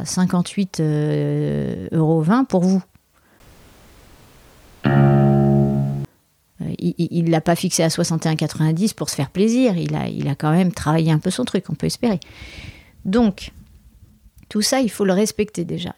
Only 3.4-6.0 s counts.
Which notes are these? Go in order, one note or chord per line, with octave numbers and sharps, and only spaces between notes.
C#2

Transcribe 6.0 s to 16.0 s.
Euh, il ne l'a pas fixé à 61,90 pour se faire plaisir. Il a, il a quand même travaillé un peu son truc, on peut espérer. Donc, tout ça, il faut le respecter déjà.